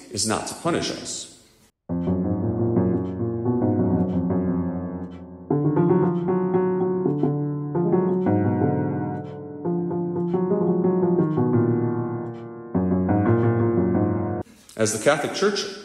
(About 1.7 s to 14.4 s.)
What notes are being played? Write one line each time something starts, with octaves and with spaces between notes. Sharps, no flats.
F2
F#2
G#2
A#2
A#2
F#2
F#2
A#2
B2
G#2
F#2
F2
F#2
F2
F#2
F2
D3
D#3
F3
F#3
F3
F#3
F#3
F#3
D3
D3
F3
G#3
F#3
F#3
G#2
B2
D3
F3
F3
F3
F#3
G#3
F3
F#3
F#3
F3
D#3
B2
A#2
F#2
F#2
G#2
A#2
A#2
A#2
F#2
G#2